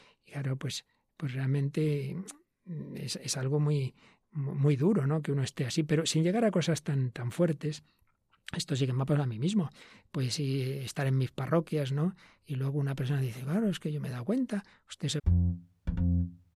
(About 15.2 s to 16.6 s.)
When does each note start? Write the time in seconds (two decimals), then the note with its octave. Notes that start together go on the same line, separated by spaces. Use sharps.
15.26 F2
15.87 E2
15.97 F2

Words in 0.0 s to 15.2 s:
y claro pues pues realmente es, es algo muy muy duro no que uno esté así pero sin llegar a cosas tan tan fuertes esto sí que me ha pasado a mí mismo. Pues sí, estar en mis parroquias, ¿no? Y luego una persona dice, claro, es que yo me he dado cuenta, usted se